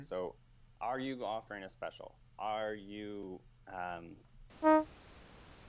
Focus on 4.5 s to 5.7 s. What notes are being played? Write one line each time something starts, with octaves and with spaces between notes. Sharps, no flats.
D#4